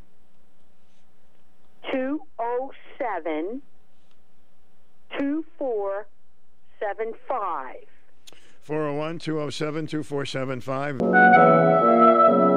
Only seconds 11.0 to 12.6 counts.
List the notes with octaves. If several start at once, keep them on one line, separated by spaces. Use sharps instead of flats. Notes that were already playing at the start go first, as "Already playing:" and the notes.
Already playing: C#2 B2 F#3 A#3
F#5
F#5
E2 C#3 E3 B3 E5
A#2 A#3
C#2 C#3 F#3 B3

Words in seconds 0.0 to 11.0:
207 2475. 401 207 2475.